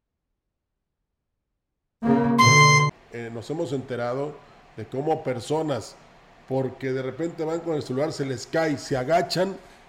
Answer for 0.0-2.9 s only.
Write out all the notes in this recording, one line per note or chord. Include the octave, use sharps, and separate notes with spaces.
C#3 A#3
B2 D3 C6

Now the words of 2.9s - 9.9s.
eh, nos hemos enterado de cómo personas, porque de repente van con el celular, se les cae, se agachan